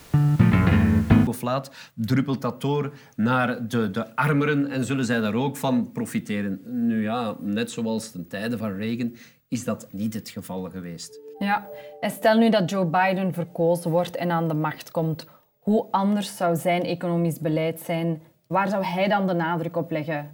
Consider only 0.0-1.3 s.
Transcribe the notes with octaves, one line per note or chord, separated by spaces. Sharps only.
D3
A#2 F3 G3 A3
A#1 F#2
E2 G2 A3
G#1 G#2 A3 B3